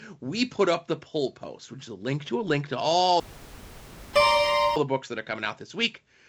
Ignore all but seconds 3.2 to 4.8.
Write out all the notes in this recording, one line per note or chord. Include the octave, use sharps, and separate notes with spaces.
D5 A#5 C6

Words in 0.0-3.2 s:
we put up the pull post, which is a link to a link to all